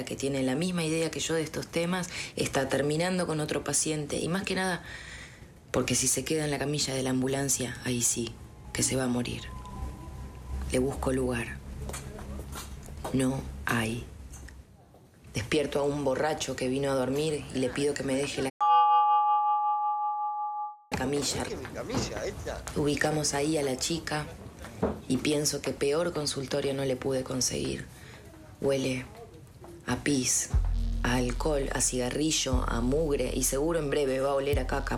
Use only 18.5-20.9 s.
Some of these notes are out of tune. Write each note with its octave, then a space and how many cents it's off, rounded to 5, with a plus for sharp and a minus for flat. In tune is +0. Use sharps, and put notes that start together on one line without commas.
G#5 +15 D6 +0